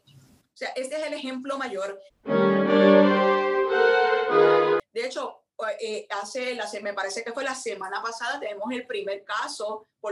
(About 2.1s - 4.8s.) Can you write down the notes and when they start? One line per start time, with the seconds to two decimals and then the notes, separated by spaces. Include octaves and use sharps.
2.27 D#3 G3 A3 C#4
2.66 G3 D4 A#4 C#5 D5
3.04 G4 C5
3.67 A4 A#4 C5 F#5
4.29 D#3 F4 G#4 B4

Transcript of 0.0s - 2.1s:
O sea, ese es el ejemplo mayor.